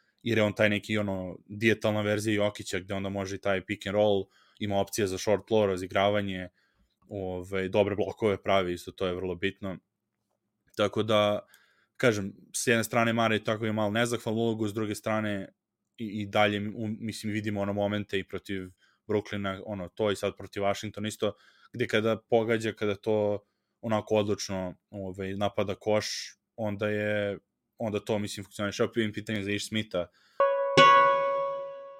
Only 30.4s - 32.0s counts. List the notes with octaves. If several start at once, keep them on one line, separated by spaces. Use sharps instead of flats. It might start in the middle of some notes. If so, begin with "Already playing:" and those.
Already playing: B4 C#5
B4 C#5